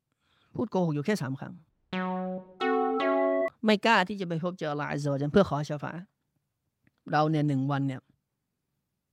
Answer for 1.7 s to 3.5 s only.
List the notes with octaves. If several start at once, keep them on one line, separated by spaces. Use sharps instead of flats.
F#3
C4 F#4 A4
C#4 F#4 E5